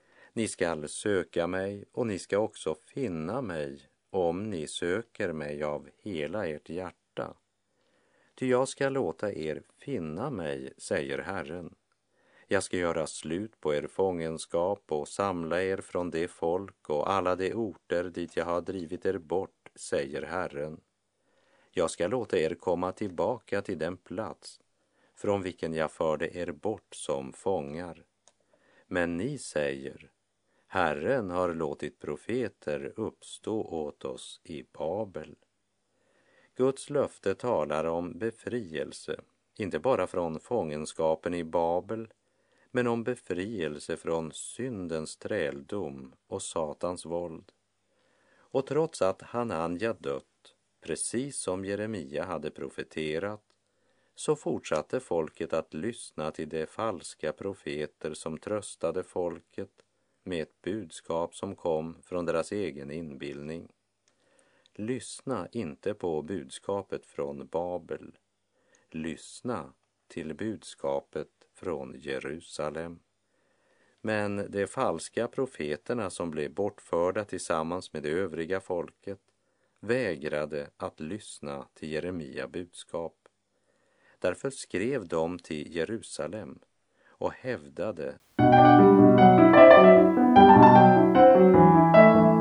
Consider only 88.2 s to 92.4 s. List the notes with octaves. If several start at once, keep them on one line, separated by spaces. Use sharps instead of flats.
B2 F#5
G5
D4
F#5
G3
B2
F#3 F#5
E4
D5
C4 E5
D5
F#3
E5
E4
B3
G3 G5
A5
B2
A5
F#3 G5
E4
C4 F#5
F#3
E3
E4
A3 E5
E3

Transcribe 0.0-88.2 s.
Ni skall söka mig och ni ska också finna mig om ni söker mig av hela ert hjärta. Ty jag ska låta er finna mig, säger Herren. Jag ska göra slut på er fångenskap och samla er från det folk och alla de orter dit jag har drivit er bort, säger Herren. Jag ska låta er komma tillbaka till den plats från vilken jag förde er bort som fångar. Men ni säger, Herren har låtit profeter uppstå åt oss i Babel. Guds löfte talar om befrielse, inte bara från fångenskapen i Babel, men om befrielse från syndens träldom och Satans våld. Och trots att Hananja dött, precis som Jeremia hade profeterat, så fortsatte folket att lyssna till de falska profeter som tröstade folket med ett budskap som kom från deras egen inbildning. Lyssna inte på budskapet från Babel. Lyssna till budskapet från Jerusalem. Men de falska profeterna som blev bortförda tillsammans med det övriga folket vägrade att lyssna till Jeremia budskap. Därför skrev de till Jerusalem och hävdade